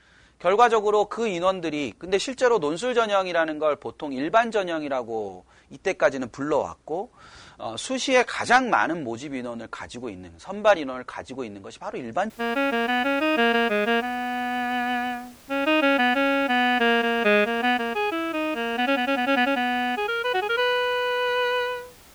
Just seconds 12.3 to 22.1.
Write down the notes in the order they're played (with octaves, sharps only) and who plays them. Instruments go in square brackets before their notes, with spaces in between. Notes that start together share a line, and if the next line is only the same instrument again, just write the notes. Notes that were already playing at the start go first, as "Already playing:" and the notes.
[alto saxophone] A#3
C#4
A#3
B3
C#4
D#4
A#3
A#3
G#3
A#3
B3
C#4
D#4
C#4
B3
C#4
B3
A#3
A#3
G#3
A#3
B3
A#3
G#4
E4
D#4
A#3
B3
C#4
B3
C#4
B3
C#4
B3
C#4
B3
G#4
A#4
B4
F#4
G#4
A#4
B4